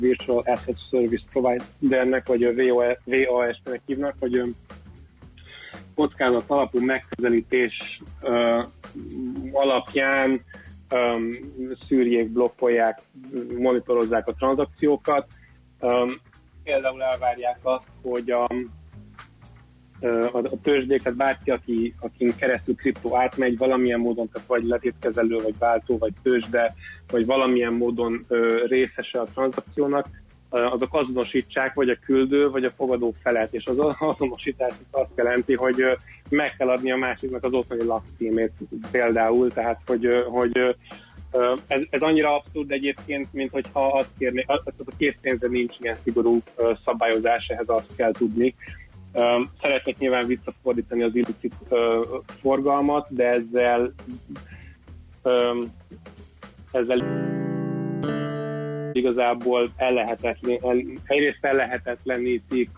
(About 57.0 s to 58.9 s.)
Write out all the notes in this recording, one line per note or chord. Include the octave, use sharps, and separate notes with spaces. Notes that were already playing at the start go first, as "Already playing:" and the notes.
Already playing: C#3 E3 G3
D3 A3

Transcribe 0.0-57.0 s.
Virtual Asset Service Providernek, vagy a VAS-nek hívnak, hogy kockázat alapú megközelítés alapján um, szűrjék, blokkolják, monitorozzák a tranzakciókat. Um, például elvárják azt, hogy a, a, a tőzsdéket bárki, aki, akin keresztül kriptó átmegy valamilyen módon, tehát vagy letétkezelő, vagy váltó, vagy tőzsde, vagy valamilyen módon ö, részese a tranzakciónak, azok azonosítsák vagy a küldő, vagy a fogadó felet, és az azonosítás azt jelenti, hogy meg kell adni a másiknak az otthoni lakcímét például, tehát hogy, hogy ez, ez annyira abszurd egyébként, mint hogyha azt kérné, az, a készpénzre nincs ilyen szigorú szabályozás, ehhez azt kell tudni. Szeretnék nyilván visszafordítani az illicit forgalmat, de ezzel ezzel